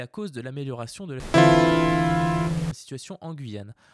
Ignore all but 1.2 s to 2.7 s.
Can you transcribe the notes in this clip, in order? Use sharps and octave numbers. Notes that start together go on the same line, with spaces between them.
D3 E3 C4 E4 F4